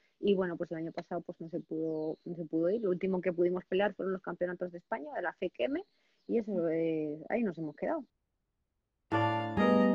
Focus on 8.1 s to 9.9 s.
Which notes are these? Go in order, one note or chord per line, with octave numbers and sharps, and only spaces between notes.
A2 D4 D5 F5
G3 A3 B3 G#4 A#4 B4 D#5 A#5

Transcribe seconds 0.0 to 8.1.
Y bueno, pues el año pasado pues no se pudo, no se pudo ir. Lo último que pudimos pelear fueron los campeonatos de España, de la FEQM, y eso, eh, ahí nos hemos quedado.